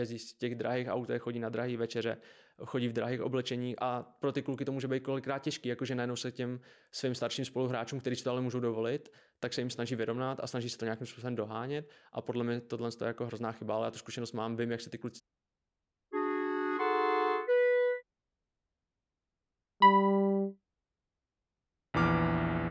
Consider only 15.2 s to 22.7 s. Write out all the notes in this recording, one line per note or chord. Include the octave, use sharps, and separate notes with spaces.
D4 F#4 G#4
D#4 F#4 G#4 A4 F#5 C6
B4
G3 B5
A#1 E2 E3 D6 F6